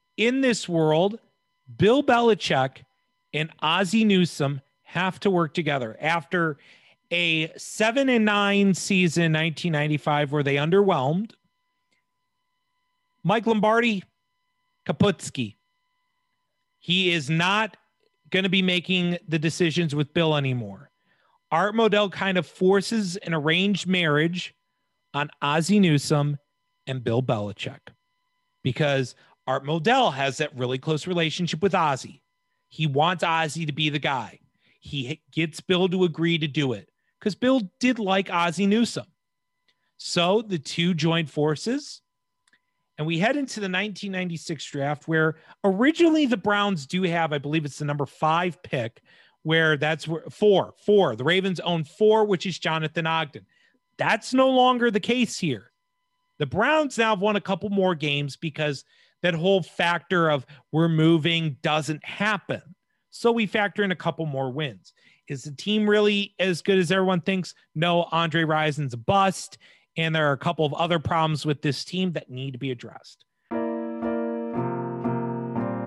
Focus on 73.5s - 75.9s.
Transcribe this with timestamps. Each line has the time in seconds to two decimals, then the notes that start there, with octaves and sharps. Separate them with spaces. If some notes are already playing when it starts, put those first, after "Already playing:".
73.51 A#3 E4 A#4 D5
74.02 A#3 E4 A#4 D5
74.53 C3 F3 A#3
75.04 C3 F3 A#3
75.55 A#2 G3 C4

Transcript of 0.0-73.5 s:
in this world, Bill Belichick and Ozzie Newsome have to work together after a seven and nine season in 1995 where they underwhelmed. Mike Lombardi, Kaputski. He is not going to be making the decisions with Bill anymore. Art Modell kind of forces an arranged marriage on Ozzie Newsome and Bill Belichick because Art Modell has that really close relationship with Ozzie. He wants Ozzie to be the guy. He gets Bill to agree to do it because Bill did like Ozzie Newsome. So the two joined forces. And we head into the 1996 draft, where originally the Browns do have, I believe it's the number five pick, where that's where four, four. The Ravens own four, which is Jonathan Ogden. That's no longer the case here. The Browns now have won a couple more games because that whole factor of we're moving doesn't happen. So we factor in a couple more wins. Is the team really as good as everyone thinks? No, Andre Rison's a bust. And there are a couple of other problems with this team that need to be addressed.